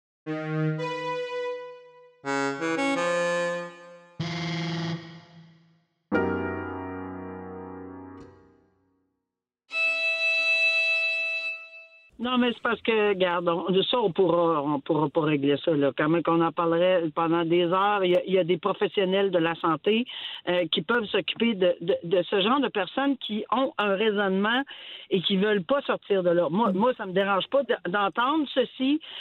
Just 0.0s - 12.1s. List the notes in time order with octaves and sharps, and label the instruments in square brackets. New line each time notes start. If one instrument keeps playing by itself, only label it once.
[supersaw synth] D#3
B4
[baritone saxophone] C#3
E3
C#4
F3
[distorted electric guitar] E3 F4
[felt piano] F#2 B3 D#4 G4 A#4 F6
[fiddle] E5 E6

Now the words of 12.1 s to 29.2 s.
Non, mais c'est parce que, regarde, de ça, on pourra, on pourra pas régler ça, là. Quand même qu'on en parlerait pendant des heures, il y a, des professionnels de la santé qui peuvent s'occuper de, de, ce genre de personnes qui ont un raisonnement et qui veulent pas sortir de là. Moi, moi ça me dérange pas d'entendre ceci,